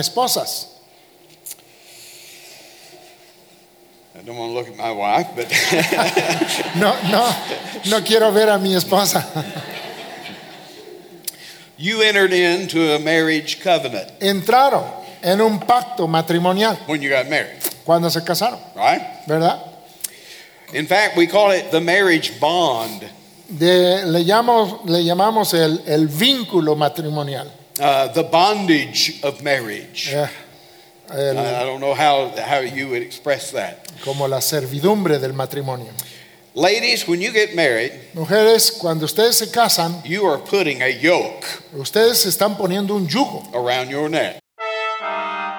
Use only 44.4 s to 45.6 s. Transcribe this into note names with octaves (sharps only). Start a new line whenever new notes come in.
A4 E5
G3 G#3 D#4 F5 D#6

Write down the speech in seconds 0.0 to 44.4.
esposas. I don't want to look at my wife, but No, no, no quiero ver a mi esposa. you entered into a marriage covenant Entraron en un pacto matrimonial when you got married, cuando se casaron, right? ¿verdad? In fact, we call it the marriage bond. De- le, llamamos, le llamamos el, el vínculo matrimonial. Uh, the bondage of marriage. Eh, el- I I don't know how, how you would express that. Como la servidumbre del matrimonio. Ladies, when you get married, Mujeres, cuando ustedes se casan, you are putting a yoke ustedes están poniendo un yugo around your neck,